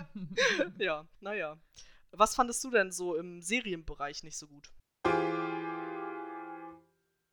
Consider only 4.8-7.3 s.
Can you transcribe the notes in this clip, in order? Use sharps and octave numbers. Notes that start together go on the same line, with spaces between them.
E3 F4 G4 G#4 C5 G5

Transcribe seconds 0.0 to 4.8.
ja, naja. Was fandest du denn so im Serienbereich nicht so gut?